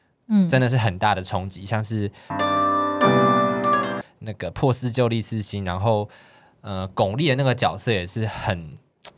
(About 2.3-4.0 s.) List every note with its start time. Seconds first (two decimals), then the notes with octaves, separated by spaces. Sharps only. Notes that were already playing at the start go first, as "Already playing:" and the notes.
Already playing: G2 D#3 C4
2.39 D5
3.01 C2 A#2 G3 B3 D5
3.64 D5
3.73 C#5
3.83 C5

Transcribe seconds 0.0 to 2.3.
嗯，真的是很大的冲击。像是